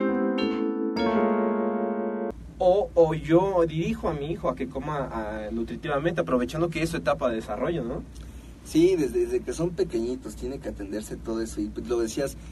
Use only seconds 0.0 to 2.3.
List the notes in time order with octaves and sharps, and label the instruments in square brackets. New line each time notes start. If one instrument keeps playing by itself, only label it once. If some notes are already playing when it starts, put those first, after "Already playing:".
Already playing: [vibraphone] G#3 C#4 E4 G4 C5 [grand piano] C4
[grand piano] B3
[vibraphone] A3 C#4 E4 A4
[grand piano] A#3 [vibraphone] F4 A4 C#5 F5
[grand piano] A3
G#3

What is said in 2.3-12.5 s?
o, o, yo dirijo a mi hijo a que coma nutritivamente, aprovechando que es su etapa de desarrollo, ¿no? Sí, desde, que son pequeñitos tiene que atenderse todo eso. Y pues, lo decías,